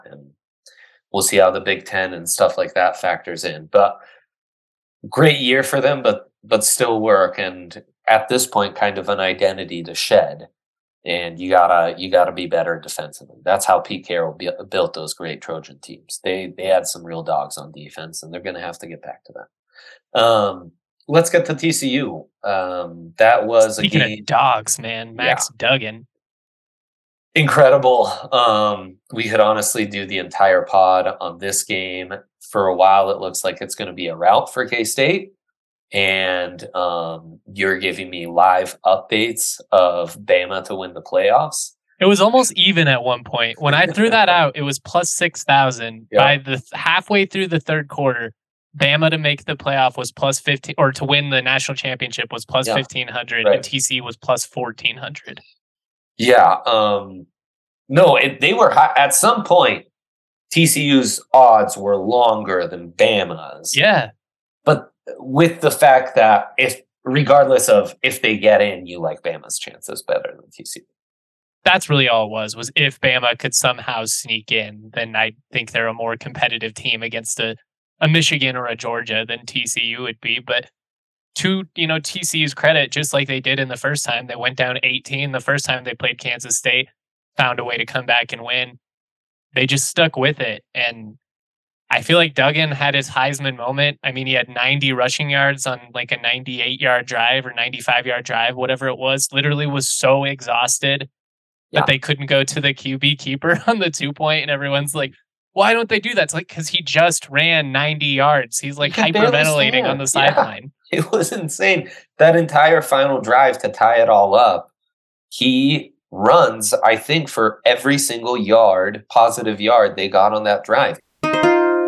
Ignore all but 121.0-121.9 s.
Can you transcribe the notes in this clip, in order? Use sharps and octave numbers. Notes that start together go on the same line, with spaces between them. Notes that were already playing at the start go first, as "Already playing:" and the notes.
D#4
C5
F4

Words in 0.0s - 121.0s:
And we'll see how the Big Ten and stuff like that factors in. But great year for them, but but still work. And at this point, kind of an identity to shed and you gotta you gotta be better defensively. That's how Pete Carroll bu- built those great Trojan teams. They they had some real dogs on defense, and they're gonna have to get back to that. Um, let's get to TCU. Um, that was Speaking a game of dogs, man, Max Duggan. Incredible. Um, we could honestly do the entire pod on this game. For a while, it looks like it's going to be a route for K State. And um, you're giving me live updates of Bama to win the playoffs. It was almost even at one point. When I threw that out, it was plus 6,000. Yeah. By the th- halfway through the third quarter, Bama to make the playoff was plus 15 or to win the national championship was plus Yeah. 1500 Right. and TC was plus 1400. Yeah. Um, no, it, they were high. at some point. TCU's odds were longer than Bama's. Yeah. but with the fact that if, regardless of if they get in, you like Bama's chances better than TCU. That's really all it was was if Bama could somehow sneak in, then I think they're a more competitive team against a, a Michigan or a Georgia than TCU would be. But to you know TCU's credit, just like they did in the first time, they went down 18 the first time they played Kansas State, found a way to come back and win. They just stuck with it. And I feel like Duggan had his Heisman moment. I mean, he had 90 rushing yards on like a 98 yard drive or 95 yard drive, whatever it was. Literally was so exhausted Yeah. that they couldn't go to the QB keeper on the two. And everyone's like, why don't they do that? It's like, because he just ran 90 yards. He's like barely hyperventilating on the stand. Yeah. sideline. It was insane. That entire final drive to tie it all up, he runs, I think, for every single yard, positive yard they got on that drive.